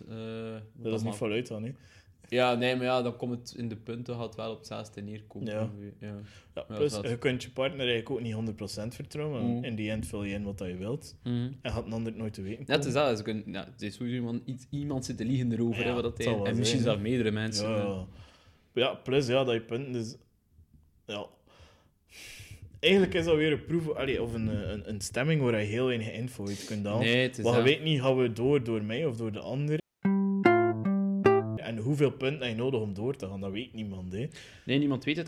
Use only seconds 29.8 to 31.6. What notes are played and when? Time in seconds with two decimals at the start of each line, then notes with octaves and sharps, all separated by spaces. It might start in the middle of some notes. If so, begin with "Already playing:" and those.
30.05 G3
30.45 A2 F4
30.85 G3
31.25 A2 G4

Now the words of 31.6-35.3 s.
En hoeveel punten heb je nodig om door te gaan? Dat weet niemand, hè. Nee, niemand weet het.